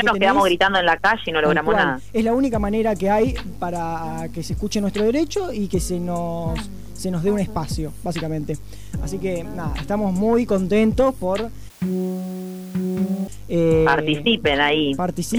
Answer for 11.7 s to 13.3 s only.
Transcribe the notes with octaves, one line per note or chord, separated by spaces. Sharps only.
F#3
F#3
G3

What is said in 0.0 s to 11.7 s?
que nos tenés- quedamos gritando en la calle y no logramos cual. nada. Es la única manera que hay para que se escuche nuestro derecho y que se nos, se nos dé un espacio, básicamente. Así que nada, estamos muy contentos por...